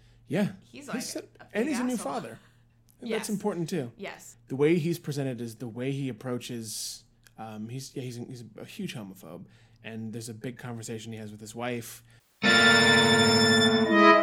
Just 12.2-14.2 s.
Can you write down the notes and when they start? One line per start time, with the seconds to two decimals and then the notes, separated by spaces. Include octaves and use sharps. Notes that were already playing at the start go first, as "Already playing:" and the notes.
12.44 A3 A#3 F4 A6
13.86 G#3 E4 D#5